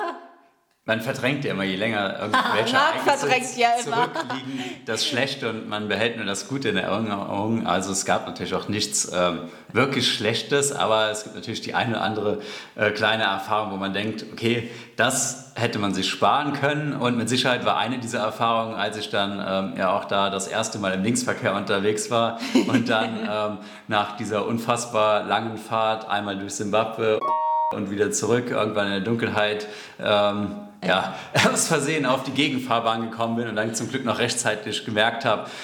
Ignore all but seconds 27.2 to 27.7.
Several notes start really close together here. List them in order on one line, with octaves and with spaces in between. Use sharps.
C#6 D#5 A#5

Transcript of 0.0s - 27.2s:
man verdrängt ja immer, je länger irgendwelche Ereignisse ja zurückliegen, das Schlechte und man behält nur das Gute in Erinnerung. Also es gab natürlich auch nichts ähm, wirklich Schlechtes, aber es gibt natürlich die eine oder andere äh, kleine Erfahrung, wo man denkt, okay, das hätte man sich sparen können und mit Sicherheit war eine dieser Erfahrungen, als ich dann ähm, ja auch da das erste Mal im Linksverkehr unterwegs war und dann ähm, nach dieser unfassbar langen Fahrt einmal durch Simbabwe